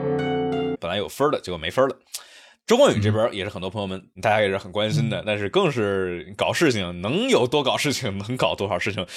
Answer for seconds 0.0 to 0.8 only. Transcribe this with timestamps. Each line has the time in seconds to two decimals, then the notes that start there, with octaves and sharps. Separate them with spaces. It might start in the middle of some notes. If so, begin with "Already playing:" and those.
Already playing: F2 D3 F#3
0.19 F#5
0.52 F5